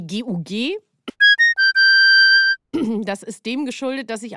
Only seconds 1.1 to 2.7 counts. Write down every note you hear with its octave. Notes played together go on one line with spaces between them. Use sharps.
G#6
A#6
G6
G6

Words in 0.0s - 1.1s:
GUG.